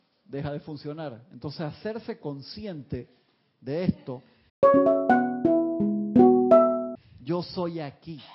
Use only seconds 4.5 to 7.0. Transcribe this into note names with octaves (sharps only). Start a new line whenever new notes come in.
C#5
C#4 F#4
E5
B3 F#5
E4
G#3
B3 F#4
B3 E5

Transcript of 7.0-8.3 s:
yo soy aquí.